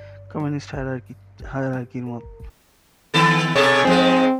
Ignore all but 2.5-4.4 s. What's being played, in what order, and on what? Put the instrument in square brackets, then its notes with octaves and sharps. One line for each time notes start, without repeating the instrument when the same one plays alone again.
[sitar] D#3 B3 A4
[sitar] B2 G#4 A4 [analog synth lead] C#5
[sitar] G#2 F3 G#3 [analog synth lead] C4